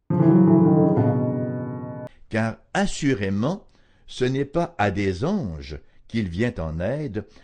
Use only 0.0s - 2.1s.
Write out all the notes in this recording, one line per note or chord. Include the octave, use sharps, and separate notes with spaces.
F3
E3
F#3
E3
D3
D#3
D3
C#3
B2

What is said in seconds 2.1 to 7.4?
car assurément, ce n'est pas à des anges qu'il vient en aide,